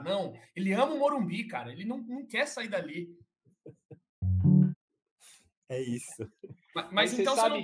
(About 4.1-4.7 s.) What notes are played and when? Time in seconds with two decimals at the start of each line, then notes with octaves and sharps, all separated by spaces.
4.22 F#2
4.44 D3 F#3